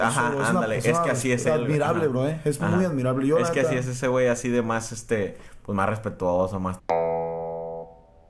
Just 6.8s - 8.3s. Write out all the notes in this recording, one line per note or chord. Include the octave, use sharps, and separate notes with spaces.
E2